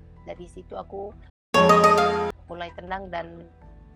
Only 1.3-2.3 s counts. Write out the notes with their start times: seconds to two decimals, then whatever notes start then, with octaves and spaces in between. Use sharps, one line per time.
1.54 F2 F3 G#3 C#5
1.69 D#5
1.84 D#5
1.98 F5